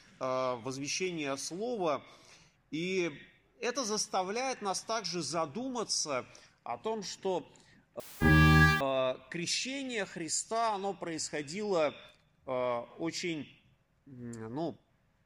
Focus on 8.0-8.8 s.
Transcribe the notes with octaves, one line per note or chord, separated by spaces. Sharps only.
D#2 G4 G#6